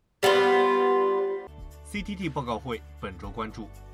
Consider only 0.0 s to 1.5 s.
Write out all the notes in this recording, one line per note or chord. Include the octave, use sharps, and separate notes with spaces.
G3 B3 F4 C5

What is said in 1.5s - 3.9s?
CTT 报告会本周关注：